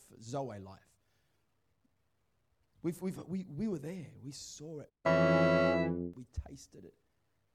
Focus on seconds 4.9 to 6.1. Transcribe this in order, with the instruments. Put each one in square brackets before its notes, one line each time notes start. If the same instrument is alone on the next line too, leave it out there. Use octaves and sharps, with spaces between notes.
[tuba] F2 [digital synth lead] E3 [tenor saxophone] C#4 [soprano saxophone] E5